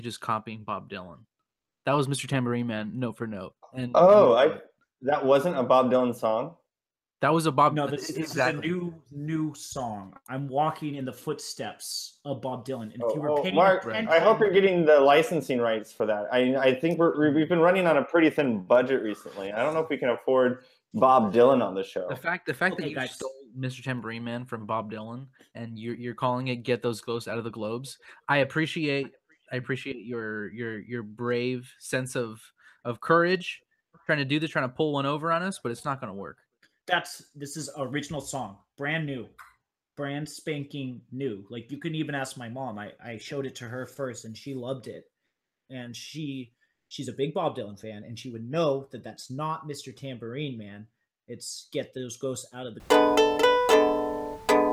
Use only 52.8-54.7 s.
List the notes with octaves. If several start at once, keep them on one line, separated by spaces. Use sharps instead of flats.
D3 G#3 B3 B4
A4
A4
B4
D3 G#3 B3 A4
D3 G#3 B3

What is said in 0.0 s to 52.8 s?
just copying Bob Dylan. That was Mr. Tambourine Man, note for note. And Oh, I that wasn't a Bob Dylan song. that was a Bob. No, this, this exactly. is a new new song. I'm walking in the footsteps of Bob Dylan. And if you were Oh, oh, paying Mark, attention, I hope you're getting the licensing rights for that. I I think we're we've been running on a pretty thin budget recently. I don't know if we can afford Bob Dylan on the show. The fact, the fact Okay, that you guys. stole Mr. Tambourine Man from Bob Dylan and you're you're calling it "Get Those Ghosts Out of the Globes," I appreciate. I appreciate your your your brave sense of of courage, trying to do this, trying to pull one over on us, but it's not going to work. that's this is original song, brand new, brand spanking new. Like you couldn't even ask my mom. I I showed it to her first, and she loved it, and she she's a big Bob Dylan fan, and she would know that that's not Mr. Tambourine Man. It's Get Those Ghosts Out of the